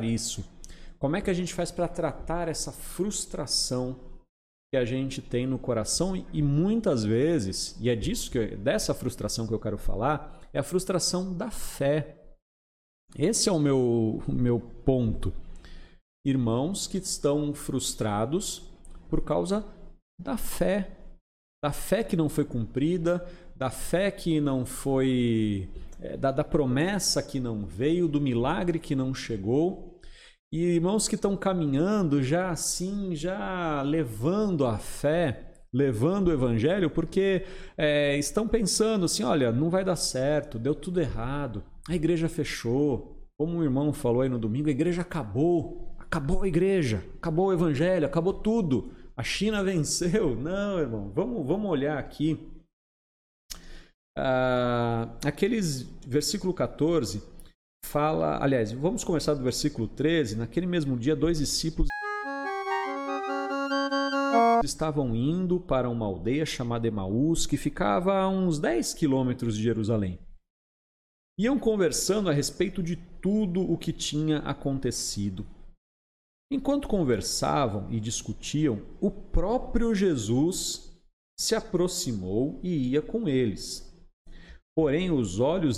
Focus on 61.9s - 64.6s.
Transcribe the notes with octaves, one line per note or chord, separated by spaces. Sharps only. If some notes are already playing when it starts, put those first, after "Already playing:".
Already playing: G#5
G#4
C#4
G4 C#6
G4 A#5
C#4 C6
C#6
G4 D#6
D#6
C#4 F6
C#4 F6
C#4 G6
C#4 G6
C#4 F6
A#3 C#6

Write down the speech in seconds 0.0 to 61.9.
isso? Como é que a gente faz para tratar essa frustração que a gente tem no coração e muitas vezes, e é disso que dessa frustração que eu quero falar, é a frustração da fé. Esse é o meu, o meu ponto. irmãos que estão frustrados por causa da fé, da fé que não foi cumprida, da fé que não foi. É, da, da promessa que não veio, do milagre que não chegou. E irmãos que estão caminhando já assim, já levando a fé, levando o evangelho, porque é, estão pensando assim: olha, não vai dar certo, deu tudo errado, a igreja fechou. Como o irmão falou aí no domingo, a igreja acabou, acabou a igreja, acabou o evangelho, acabou tudo. A China venceu. Não, irmão, vamos, vamos olhar aqui. Ah, aqueles, versículo 14, fala. Aliás, vamos começar do versículo 13. Naquele mesmo dia, dois discípulos